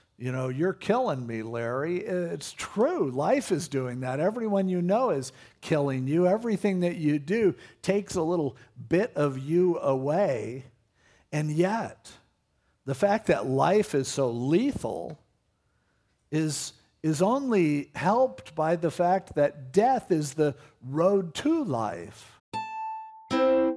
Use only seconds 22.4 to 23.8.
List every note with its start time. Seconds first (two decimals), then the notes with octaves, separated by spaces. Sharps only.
22.53 A5
23.31 C4 E4 C5